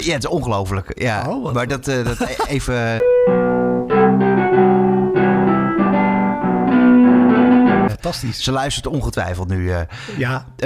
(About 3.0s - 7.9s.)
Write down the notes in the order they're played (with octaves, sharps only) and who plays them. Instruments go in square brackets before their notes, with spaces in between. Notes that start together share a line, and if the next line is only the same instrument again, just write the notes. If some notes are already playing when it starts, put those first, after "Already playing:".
Already playing: [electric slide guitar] B4
B2 F#3
C3 G3 A4
G4
F#4
C3 G3 F#4
C3 E3 G3 F#4
E4
B2 G3 D4
D4
B2 F#3
C4
B3
A2 F#3
A3
B3
B3
A2 E3 G3 B3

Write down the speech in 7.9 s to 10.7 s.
Fantastisch. Ze luistert ongetwijfeld nu. Uh. Ja.